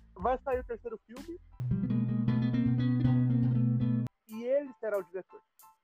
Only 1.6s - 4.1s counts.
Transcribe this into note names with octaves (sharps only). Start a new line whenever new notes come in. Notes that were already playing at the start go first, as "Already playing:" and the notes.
Already playing: B2
F3 G3
B3
B2 G#3 A#3
G#3 A#3
B2 A3 B3
B3
A#3 C4
B2
B3 C#4
D4
B2 B3 C#4
A#3 C4
B2
A#3
A3 B3
B2 A3 B3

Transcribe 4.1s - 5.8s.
e ele será o diretor.